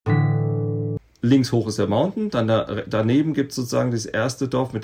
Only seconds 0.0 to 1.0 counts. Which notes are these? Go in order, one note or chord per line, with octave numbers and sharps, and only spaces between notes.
A2 D3 E3 B6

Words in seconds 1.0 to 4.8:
Links hoch ist der Mountain, dann da, daneben gibt es sozusagen das erste Dorf mit